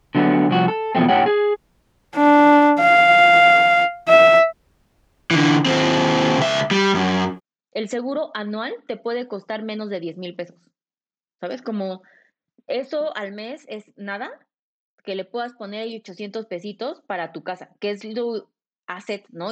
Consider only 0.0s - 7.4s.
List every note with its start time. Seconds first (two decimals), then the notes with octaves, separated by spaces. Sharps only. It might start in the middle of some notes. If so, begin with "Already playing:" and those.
0.15 D3 F#3 A3 B3
0.50 C2 F3 F#4
0.68 A4
0.95 E2 B2 F3 A3 C4
1.09 A2 G4 C#5 F#5
1.26 G#4
2.16 D4
2.81 F5
4.08 E5
5.31 D3 E3
5.66 D#2 C4
6.38 C#2 E5
6.71 G3
6.94 F#2